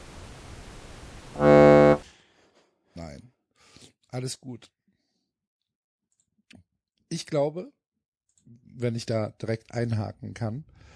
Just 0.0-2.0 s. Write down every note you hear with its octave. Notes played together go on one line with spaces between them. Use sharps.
D2